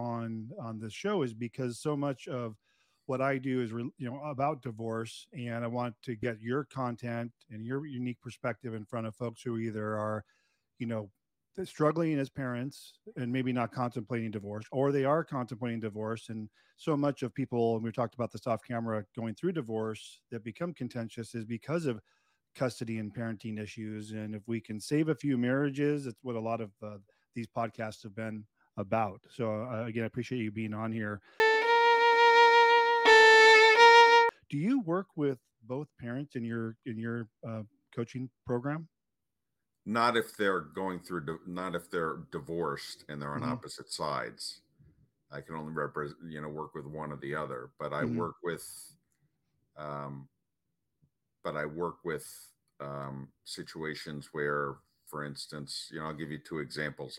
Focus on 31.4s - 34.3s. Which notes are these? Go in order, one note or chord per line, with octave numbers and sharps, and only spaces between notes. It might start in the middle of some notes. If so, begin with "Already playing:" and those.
Already playing: A4
A#4
A4
A#4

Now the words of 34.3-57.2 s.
Do you work with both parents in your in your uh, coaching program? Not if they're going through. Not if they're divorced and they're on mm-hmm. opposite sides. I can only represent, you know, work with one or the other. But I mm-hmm. work with, um, but I work with um, situations where, for instance, you know, I'll give you two examples.